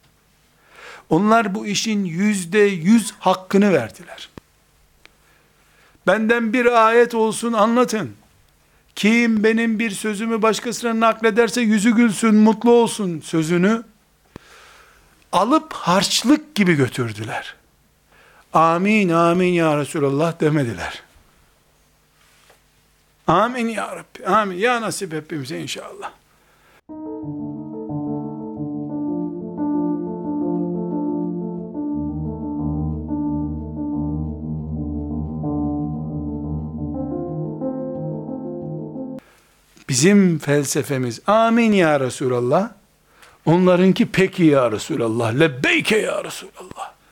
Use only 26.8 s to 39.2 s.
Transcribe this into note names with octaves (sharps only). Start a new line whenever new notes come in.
D#4
A4
D3
A3
D#4
A4
D3
A3
D#4
A4
D3
A3
D4
F3
F3
A3
D4
F3
F3
A3
D4
F3
F3
A3
D4
F3
F3
A3
A3
D4
D#2
D#3
A3
D4
D#2
D#3
A3
D4
D#2
D#3
A3
D4
D#2
D#3
A3
D#2
D#2
D3
A3
D#2
D#2
D3
A3
D#2
D#2
D3
A3
D#2
D#2
D3
C4
F4
D#3
A3
C4
F4
D#3
A3
C4
F4
D#3
A3
C4